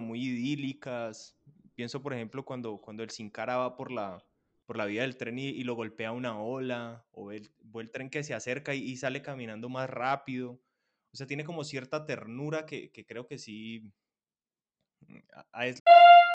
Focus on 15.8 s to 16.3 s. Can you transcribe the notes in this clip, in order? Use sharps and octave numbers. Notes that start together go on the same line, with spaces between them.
F5